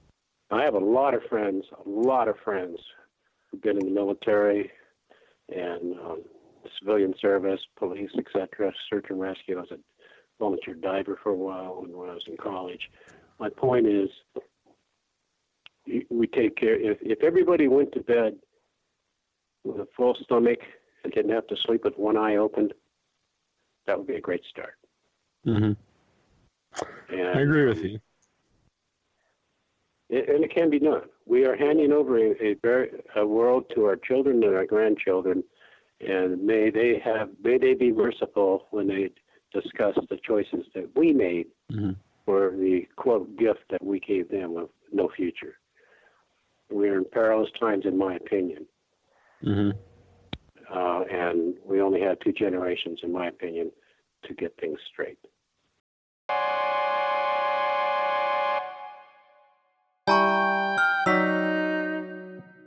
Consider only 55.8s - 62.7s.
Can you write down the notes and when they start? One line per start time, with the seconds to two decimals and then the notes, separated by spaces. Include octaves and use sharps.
56.29 C#5 D5 F#5 G#5 C6
60.07 G3 E4 G5 G#5 A#5 C#6
60.78 F6
61.06 F#3 D#4 F#4 D5 E6 B6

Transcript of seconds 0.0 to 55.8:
I have a lot of friends, a lot of friends who've been in the military and um, civilian service, police, etc., search and rescue. I was a volunteer diver for a while when, I was in college. My point is, we take care. If if everybody went to bed with a full stomach and didn't have to sleep with one eye open, that would be a great start. hmm And, I agree with you. it, and it can be done. We are handing over a, a, very, a world to our children and our grandchildren, and may they have may they be merciful when they discuss the choices that we made Mhm. for the quote gift that we gave them of no future. We're in perilous times, in my opinion, hmm uh, and we only have two generations, in my opinion, to get things straight.